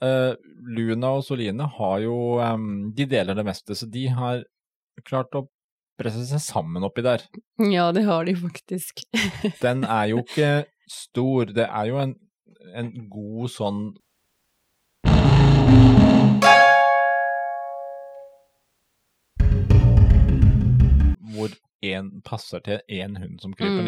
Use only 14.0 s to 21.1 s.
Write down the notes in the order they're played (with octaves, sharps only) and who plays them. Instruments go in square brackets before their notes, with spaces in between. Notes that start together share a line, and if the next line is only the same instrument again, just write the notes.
[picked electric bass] A1 D2
A1 C#3
F#1 A#2 C4
C3 G#3 A3 C4
[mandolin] C#5 F5 G#5
[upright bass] C#3
F#2
A#1
G#2
C#3
C2
G#2
B2
C#2
D4